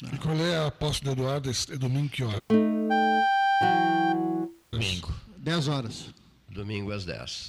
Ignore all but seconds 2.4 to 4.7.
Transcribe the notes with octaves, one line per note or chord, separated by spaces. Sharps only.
A3 D#4
G5
E3 F#3 F#4